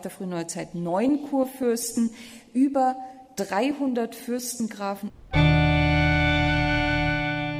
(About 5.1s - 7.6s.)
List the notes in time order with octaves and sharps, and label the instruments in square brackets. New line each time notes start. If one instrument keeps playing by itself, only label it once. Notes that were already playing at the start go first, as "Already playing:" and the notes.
[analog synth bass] D#1 [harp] B2 D#3 C#7 [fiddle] D4 [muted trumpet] F#5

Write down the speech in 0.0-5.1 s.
der frühen Neuzeit neun Kurfürsten, über 300 Fürstengrafen